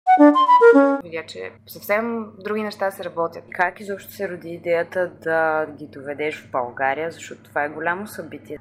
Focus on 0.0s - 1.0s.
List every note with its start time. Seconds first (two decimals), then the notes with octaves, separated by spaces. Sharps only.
0.07 F#5
0.19 D4
0.34 C6
0.47 B5
0.61 A#4
0.74 C#4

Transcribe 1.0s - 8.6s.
видя, че съвсем други неща се работят. Как изобщо се роди идеята да ги доведеш в България, защото това е голямо събитие.